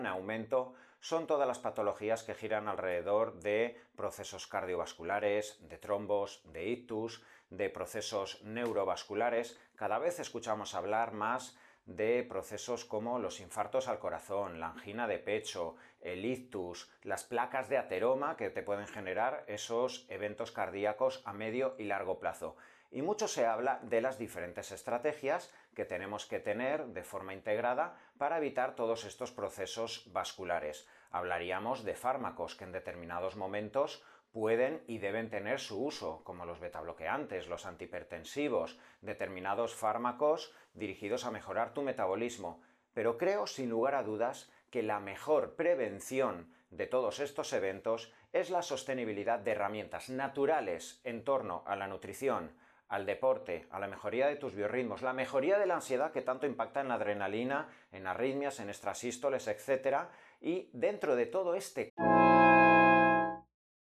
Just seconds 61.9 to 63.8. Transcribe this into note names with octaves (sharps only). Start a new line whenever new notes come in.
B1 E4 C5 G#5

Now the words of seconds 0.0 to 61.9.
en aumento son todas las patologías que giran alrededor de procesos cardiovasculares, de trombos, de ictus, de procesos neurovasculares. Cada vez escuchamos hablar más de procesos como los infartos al corazón, la angina de pecho, el ictus, las placas de ateroma que te pueden generar esos eventos cardíacos a medio y largo plazo y mucho se habla de las diferentes estrategias que tenemos que tener de forma integrada para evitar todos estos procesos vasculares. Hablaríamos de fármacos que en determinados momentos pueden y deben tener su uso, como los betabloqueantes, los antihipertensivos, determinados fármacos dirigidos a mejorar tu metabolismo. Pero creo, sin lugar a dudas, que la mejor prevención de todos estos eventos es la sostenibilidad de herramientas naturales en torno a la nutrición, al deporte, a la mejoría de tus biorritmos, la mejoría de la ansiedad que tanto impacta en la adrenalina, en arritmias, en extrasístoles, etc. Y dentro de todo este